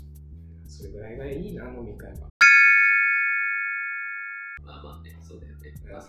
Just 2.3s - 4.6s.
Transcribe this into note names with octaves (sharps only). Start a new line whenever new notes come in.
F6 G#6 A6 C#7 D#7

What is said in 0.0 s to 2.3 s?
それぐらいがいいな、飲み会は。